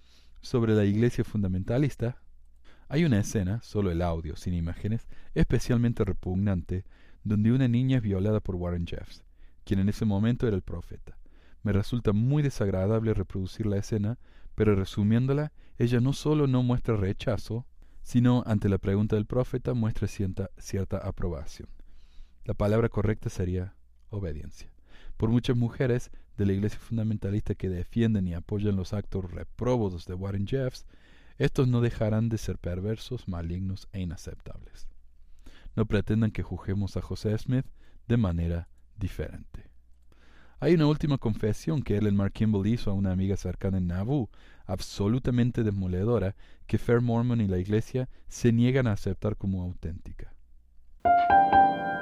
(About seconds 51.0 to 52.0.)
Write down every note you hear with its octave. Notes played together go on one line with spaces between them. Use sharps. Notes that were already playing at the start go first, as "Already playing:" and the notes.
F5
G5
G5